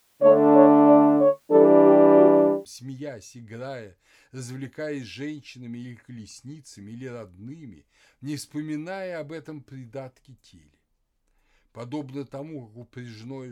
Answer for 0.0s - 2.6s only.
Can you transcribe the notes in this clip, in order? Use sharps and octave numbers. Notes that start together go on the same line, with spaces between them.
D3 A3 D4 C#5
C#5
D5
C#5
E3 G3 D4 A4
G4
F#4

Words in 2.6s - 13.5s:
смеясь, играя, развлекаясь женщинами или колесницами, или родными, не вспоминая об этом придатке теле. Подобно тому, как упряжное